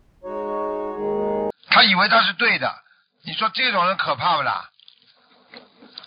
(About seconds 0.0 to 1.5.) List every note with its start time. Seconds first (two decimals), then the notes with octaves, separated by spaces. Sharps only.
0.24 G#3 D#4 F#4 C#5
0.93 D#2 D#3 G#3 D#4 G#4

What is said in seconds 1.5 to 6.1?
他以为他是对的。你说这种人可怕不啦？